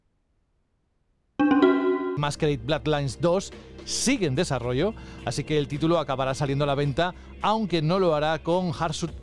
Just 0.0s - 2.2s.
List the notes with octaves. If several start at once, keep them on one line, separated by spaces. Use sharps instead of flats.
D4
C#4
F#4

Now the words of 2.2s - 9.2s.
Masquerade Bloodlines 2 sigue en desarrollo, así que el título acabará saliendo a la venta, aunque no lo hará con Hardsuit